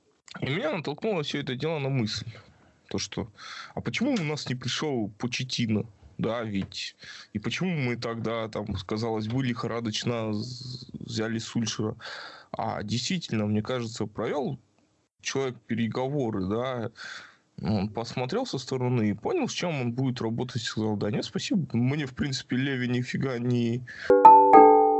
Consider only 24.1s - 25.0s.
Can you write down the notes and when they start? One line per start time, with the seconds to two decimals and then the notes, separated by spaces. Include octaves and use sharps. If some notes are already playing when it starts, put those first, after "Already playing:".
Already playing: D4 G4 B4
24.25 A5
24.53 D4 A4 G5